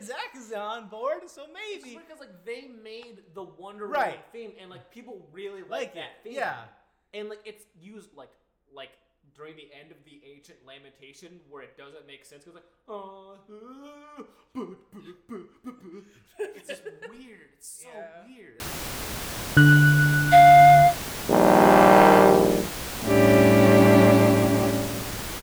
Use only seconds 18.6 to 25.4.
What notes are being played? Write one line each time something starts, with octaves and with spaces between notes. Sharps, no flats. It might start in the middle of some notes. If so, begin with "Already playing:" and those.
D3 F#6
F5
A#1 D#2 G3
A2 G3 C#4 D4 E4 G4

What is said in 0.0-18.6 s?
Zach is on board, so It's maybe because like they made the Wonder Right. Theme, and like people really like, Like that it, theme. yeah. and like it's used like like during the end of the ancient lamentation where it doesn't make sense because like oh, uh, boo, boo, boo, boo, boo. it's just weird. It's so Yeah. weird.